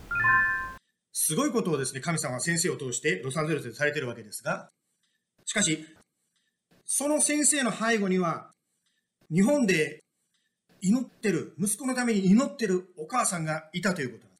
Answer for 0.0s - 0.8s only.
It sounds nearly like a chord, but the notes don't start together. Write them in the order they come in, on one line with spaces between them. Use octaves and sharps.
F6 D#7 A6 C6 G6